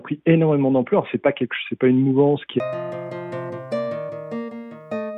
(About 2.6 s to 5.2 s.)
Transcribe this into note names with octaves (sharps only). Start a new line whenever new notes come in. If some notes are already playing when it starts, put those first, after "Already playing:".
Already playing: C3 D#5
F3
C3
F3
C3
C3
A#3 D5
D#3
D#3
A#3
A#3
D#3
A3 D#5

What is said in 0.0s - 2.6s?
pris énormément d'ampleur. C'est pas quelque, c'est pas une mouvance qui